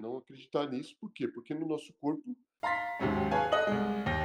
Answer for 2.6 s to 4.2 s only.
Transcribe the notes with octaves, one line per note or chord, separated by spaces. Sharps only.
F5 A#5 C6 A6 B6
D#2 G#2 C3 F#3 C#4
G#4 B4 C#5 F5 G#5 A5
A4 D#5 D#6 F#6 F#7
C2 G#3
D#2 G5 A#6